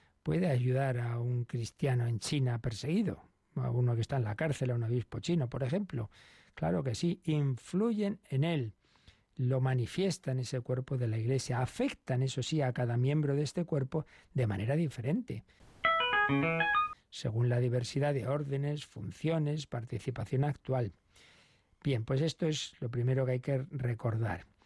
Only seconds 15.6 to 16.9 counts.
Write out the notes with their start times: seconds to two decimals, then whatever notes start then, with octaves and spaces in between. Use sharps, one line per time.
15.85 E5
16.00 B4
16.13 G#4
16.29 C#3
16.43 E3
16.60 G#5
16.75 D#6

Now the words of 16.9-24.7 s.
según la diversidad de órdenes, funciones, participación actual. Bien, pues esto es lo primero que hay que recordar.